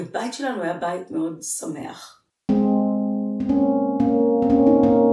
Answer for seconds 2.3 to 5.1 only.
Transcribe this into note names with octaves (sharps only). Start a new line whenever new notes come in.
G#3 C4
C4
A#3 C#4
A#3 C#4
C4
A#3 C#4
C4 D#4
A#3 C#4